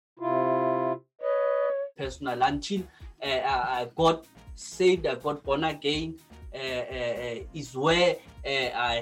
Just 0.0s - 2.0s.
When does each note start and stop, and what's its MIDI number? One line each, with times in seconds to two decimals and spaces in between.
0.19 0.93 48
0.19 0.93 64
0.19 0.93 65
1.21 1.69 71
1.21 1.82 73
1.21 1.69 75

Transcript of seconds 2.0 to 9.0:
personal until uh, I got saved. I got born again. Uh, uh, uh, is where uh, I